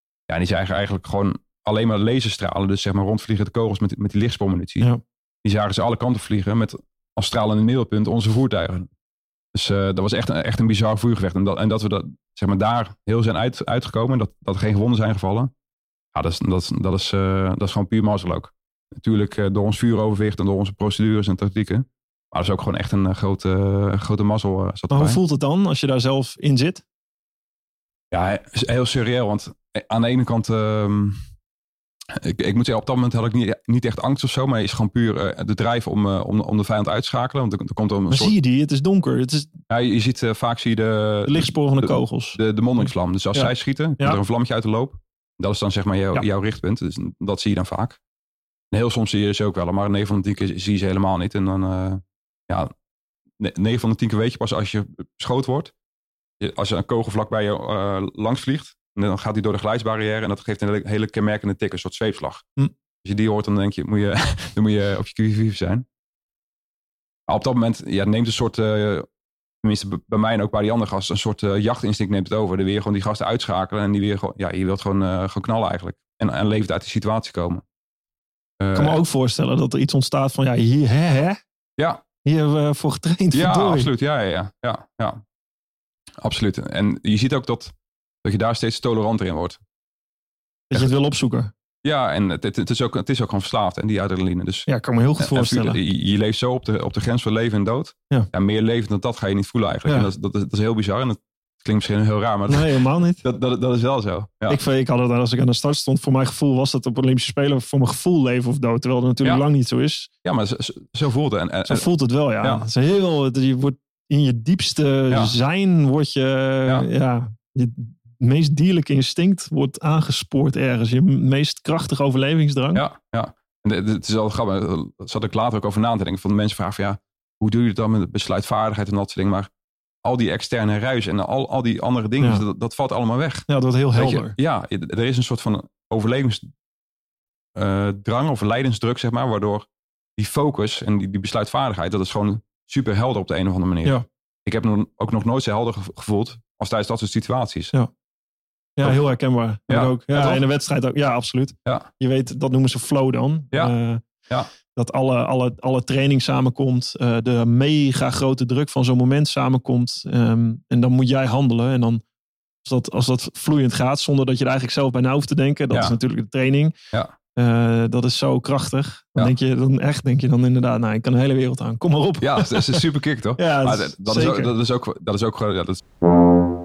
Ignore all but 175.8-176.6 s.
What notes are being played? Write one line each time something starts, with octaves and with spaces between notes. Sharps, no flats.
F2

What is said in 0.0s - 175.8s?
Ja, en die zagen eigenlijk gewoon alleen maar laserstralen. Dus zeg maar rondvliegende kogels met, met die lichtspoormunitie. Ja. Die zagen ze alle kanten vliegen met als stralende middelpunt onze voertuigen. Dus dat was echt, een- echt een bizar vuurgevecht. En dat, en dat we dat, zeg maar, daar heel zijn uit, uitgekomen. Dat, dat er geen gewonden zijn gevallen. Ja, dat is, dat is, dat is, eh, dat is gewoon puur mazzel ook. Natuurlijk eh, door ons vuuroverwicht en door onze procedures en tactieken. Maar dat is ook gewoon echt een eh, grote, grote mazzel. hoe voelt het dan als je daar zelf in zit? Ja, heel surreal. Want aan de ene kant, ehm, ik, ik moet zeggen, op dat moment had ik niet, niet echt angst of zo. Maar is gewoon puur eh, de drijf om, eh, om, om de vijand uit te schakelen. Want er, er komt een Maar soort... zie je die? Het is donker. Het is Ja, je, je ziet eh, vaak zie je de, de lichtsporen van de de- kogels. de, de mondingsvlam. Dus als Ja. zij schieten, komt Ja. er een vlammetje uit de loop. Dat is dan zeg maar jouw, Ja. jouw richtpunt. Dus dat zie je dan vaak. En heel soms zie je ze ook wel. Maar 9 van de 10 keer zie je ze helemaal niet. En dan, ja, 9 van de 10 keer weet je pas als je beschoten wordt. Je- Als er een kogel vlak bij je langs vliegt. En Dan gaat hij door de geluidsbarrière. En dat geeft een hele, hele kenmerkende tik. Een soort zweepslag. Hm. Als je die hoort, dan denk je, moet je, dan moet je op je QV zijn. Maar op dat moment ja, neemt een soort, eh, tenminste bij mij en ook bij die andere gasten, een soort eh, jachtinstinct neemt het over. Dan wil je gewoon die gasten uitschakelen en die weer gewoon, ja, je wilt gewoon, eh, gewoon knallen eigenlijk. En, en levend uit die situatie komen. Ik kan me ook voorstellen dat er iets ontstaat van, ja, hier, hè, hè? Ja, Hier hebben we voor getraind. ja verdorie. absoluut. Ja, ja, ja, ja, ja. Absoluut. En je ziet ook dat, dat je daar steeds toleranter in wordt. Dat je het wil opzoeken. Ja, en het, het, is ook, het is ook gewoon verslaafd. En die adrenaline. Dus Ja, ik kan me heel goed En- en voorstellen. je, je leeft zo op de, op de grens van leven en dood. Ja. meer levend dan dat ga je niet voelen eigenlijk. Ja. En dat, is- dat, is, dat is heel bizar. En dat klinkt misschien heel raar, maar Nee, helemaal niet. dat, dat, dat is wel zo. Ja. Ik, ik had het als ik aan de start stond, voor mijn gevoel was dat op Olympische Spelen voor mijn gevoel leven of dood. Terwijl dat natuurlijk Ja. lang niet zo is. ja, maar zo, zo- zo voelt het. En, en, Zo voelt het wel, ja. Ja. Het is heel, je wordt in je diepste Ja. zijn, word je, ja. je meest dierlijke instinct wordt aangespoord ergens. Je meest krachtige overlevingsdrang. ja, ja. En het- is al grappig. Daar zat ik later ook over na te denken. Van de mensen vragen van ja, hoe doe je het dan met besluitvaardigheid en dat soort dingen. Maar al die externe ruis en al, al die andere dingen, Ja. dat, dat valt allemaal weg. Ja, dat wordt heel je, helder. ja, er is een soort van overlevingsdrang of leidensdruk, zeg maar, waardoor die focus en die, die besluitvaardigheid, dat is gewoon super helder op de een of andere manier. Ja. Ik heb nog, ook nog nooit zo helder ge- gevoeld als tijdens dat soort situaties. Ja. Ja, heel herkenbaar. Ja. ook. Ja, in de wedstrijd ook. Ja, absoluut. Ja. Je weet, dat noemen ze flow dan. Ja. Eh, Ja. Dat alle, alle, alle training samenkomt. eh, de mega grote druk van zo'n moment samenkomt. ehm, en dan moet jij handelen. En dan, als dat, als dat vloeiend gaat, zonder dat je er eigenlijk zelf bij na hoeft te denken. Dat Ja. is natuurlijk de training. Ja. Eh, dat is zo krachtig. Dan Ja. denk je dan echt, denk je dan inderdaad, nou, ik kan de hele wereld aan. Kom maar op. Ja, dat is een super kick, toch? Ja, maar dat is- dat, is ook, dat is ook, dat is ook ja, dat